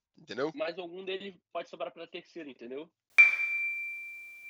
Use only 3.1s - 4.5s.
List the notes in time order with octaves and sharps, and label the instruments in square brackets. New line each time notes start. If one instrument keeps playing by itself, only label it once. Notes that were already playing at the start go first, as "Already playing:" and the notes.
[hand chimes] D7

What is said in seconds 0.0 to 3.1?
Entendeu? Mas algum deles pode sobrar pra terceira, entendeu?